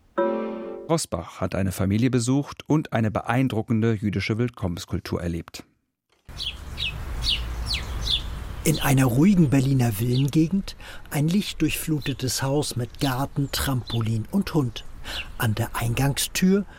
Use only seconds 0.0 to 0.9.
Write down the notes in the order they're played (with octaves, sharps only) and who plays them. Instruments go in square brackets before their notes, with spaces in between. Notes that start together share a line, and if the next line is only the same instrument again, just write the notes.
[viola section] G3 A3 C4 [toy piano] F4 C#5 E6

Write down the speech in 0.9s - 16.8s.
Rosbach hat eine Familie besucht und eine beeindruckende jüdische Willkommenskultur erlebt. In einer ruhigen Berliner Villengegend ein lichtdurchflutetes Haus mit Garten, Trampolin und Hund. An der Eingangstür